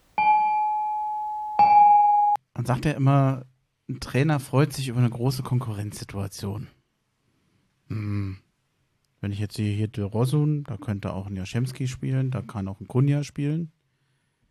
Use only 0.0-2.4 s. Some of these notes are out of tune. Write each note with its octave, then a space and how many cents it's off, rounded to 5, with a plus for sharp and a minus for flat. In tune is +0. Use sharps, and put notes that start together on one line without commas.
G#5 +40
G#5 -5